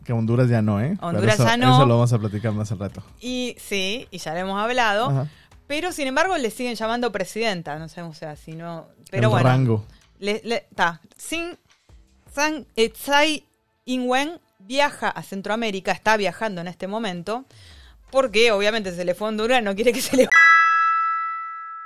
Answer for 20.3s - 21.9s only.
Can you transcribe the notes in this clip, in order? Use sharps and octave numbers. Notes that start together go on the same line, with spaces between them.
E6 G#6 B6